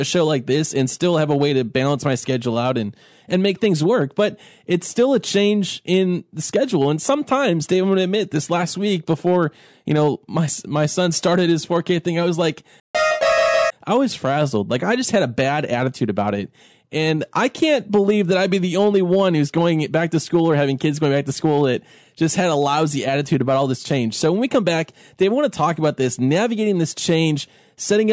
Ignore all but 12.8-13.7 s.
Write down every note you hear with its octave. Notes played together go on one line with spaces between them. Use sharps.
D#5 F5
C#5 D#5 E5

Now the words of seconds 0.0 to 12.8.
show like this and still have a way to balance my schedule out and, and make things work. But it's still a change in the schedule. And sometimes, Dave, I'm going to admit this last week before, you know, my, my son started his 4K thing, I was like,